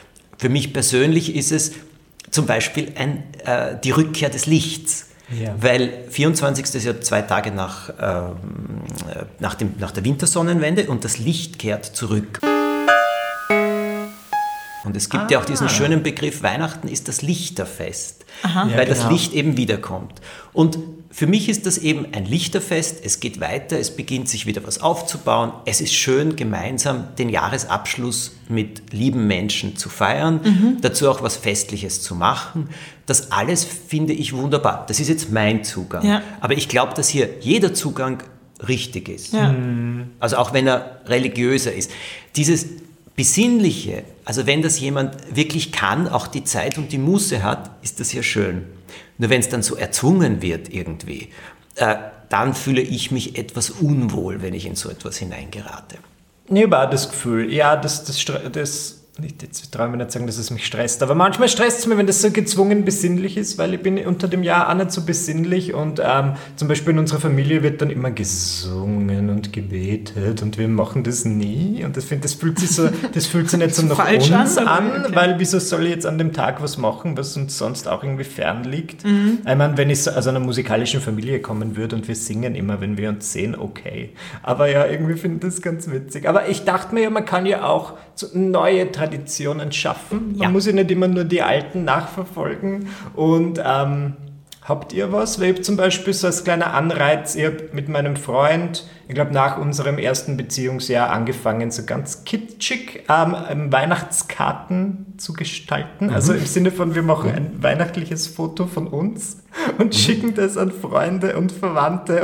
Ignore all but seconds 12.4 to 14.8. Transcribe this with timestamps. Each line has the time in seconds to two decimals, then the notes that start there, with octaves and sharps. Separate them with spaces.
12.43 D4 G#4
12.88 D5 F5 D#6 F#6 G#6
13.50 G#3 G#4 E5 C#7
14.33 G#5